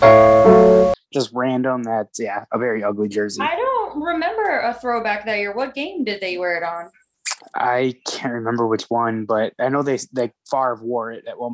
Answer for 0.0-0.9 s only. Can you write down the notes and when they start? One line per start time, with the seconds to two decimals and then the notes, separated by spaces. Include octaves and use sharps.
0.02 A2 C#5 F5
0.44 F#3 A3 F4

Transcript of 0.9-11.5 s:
just random. That's yeah, a very ugly jersey. I don't remember a throwback that year. What game did they wear it on? I can't remember which one, but I know they like Favre wore it at one